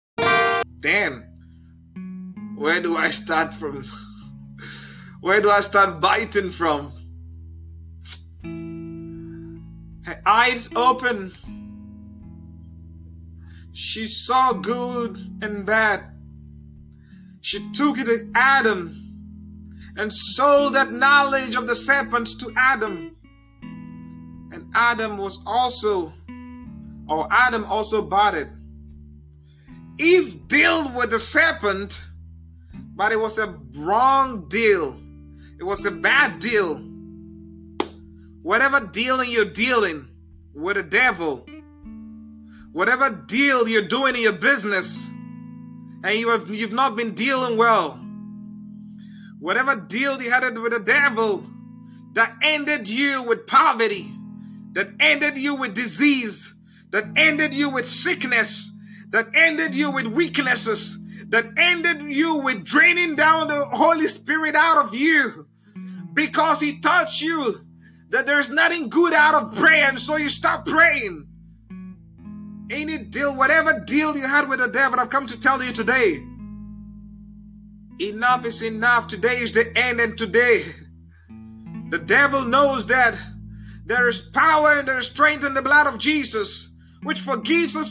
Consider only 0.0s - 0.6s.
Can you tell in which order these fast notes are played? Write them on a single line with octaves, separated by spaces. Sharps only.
A#4 F4 G4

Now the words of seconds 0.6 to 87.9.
damn where do I start from? Where do I start biting from? Her eyes open. She saw good and bad. She took it to Adam and sold that knowledge of the serpent to Adam. And Adam was also, or Adam also bought it. Eve dealt with the serpent but it was a wrong deal. It was a bad deal. Whatever dealing you're dealing with the devil, whatever deal you're doing in your business, and you have you've not been dealing well, whatever deal you had with the devil that ended you with poverty, that ended you with disease, that ended you with sickness, that ended you with weaknesses, that ended you with draining down the Holy Spirit out of you because He taught you that there's nothing good out of prayer, and so you stop praying. Any deal, whatever deal you had with the devil, I've come to tell you today. Enough is enough. Today is the end, and today the devil knows that there is power and there is strength in the blood of Jesus, which forgives us